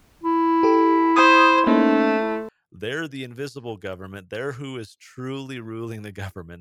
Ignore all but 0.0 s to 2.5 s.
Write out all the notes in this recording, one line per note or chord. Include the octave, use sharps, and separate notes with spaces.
E4
G4 A4
C5 B5 D#6 G#6
A3 A#3 C#4 D#4
E4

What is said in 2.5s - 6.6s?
they're the invisible government they're who is truly ruling the government.